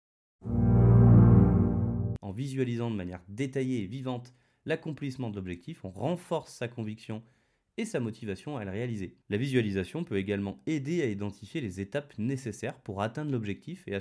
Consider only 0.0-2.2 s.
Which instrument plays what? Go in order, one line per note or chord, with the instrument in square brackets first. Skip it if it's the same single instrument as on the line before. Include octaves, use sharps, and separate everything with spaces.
[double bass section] A#1 G2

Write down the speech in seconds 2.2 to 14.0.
En visualisant de manière détaillée et vivante l'accomplissement de l'objectif, on renforce sa conviction et sa motivation à le réaliser. La visualisation peut également aider à identifier les étapes nécessaires pour atteindre l'objectif et à